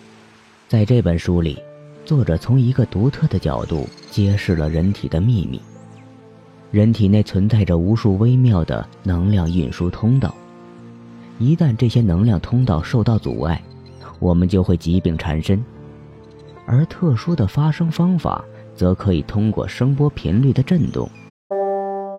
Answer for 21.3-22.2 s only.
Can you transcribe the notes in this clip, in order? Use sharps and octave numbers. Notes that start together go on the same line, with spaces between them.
G3